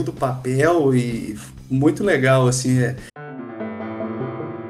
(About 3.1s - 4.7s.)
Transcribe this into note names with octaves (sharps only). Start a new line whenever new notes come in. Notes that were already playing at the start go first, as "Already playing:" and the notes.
D3
C3
A#2
A2
G2 A3
A2 A3
A#2 A3
A2 C3
A#2 D#3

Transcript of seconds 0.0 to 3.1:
do papel e muito legal, assim, é,